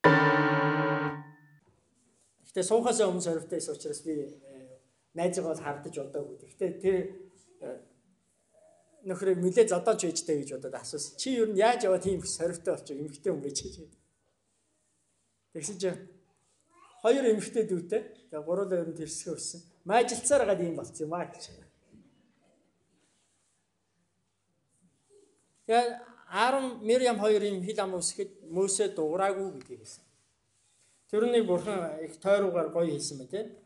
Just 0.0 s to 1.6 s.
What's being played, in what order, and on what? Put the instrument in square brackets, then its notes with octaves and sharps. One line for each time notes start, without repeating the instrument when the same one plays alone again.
[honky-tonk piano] D3 D#3 C#4 B5 A6